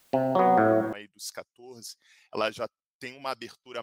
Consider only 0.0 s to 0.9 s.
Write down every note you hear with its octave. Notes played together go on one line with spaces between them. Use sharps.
C3
F#3 B3
A2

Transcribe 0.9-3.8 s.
aí dos 14, ela já tem uma abertura